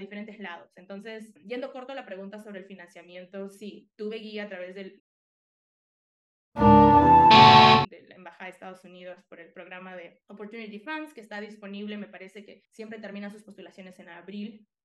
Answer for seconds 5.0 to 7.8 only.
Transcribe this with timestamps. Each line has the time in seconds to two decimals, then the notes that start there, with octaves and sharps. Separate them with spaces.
6.58 C#2 G#2 C#3 D4 A#4
6.97 E2 C3 E3 A5
7.31 G1 A#2 C#3 A3 F#4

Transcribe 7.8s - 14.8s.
de la Embajada de Estados Unidos por el programa de Opportunity Funds, que está disponible, me parece que siempre termina sus postulaciones en abril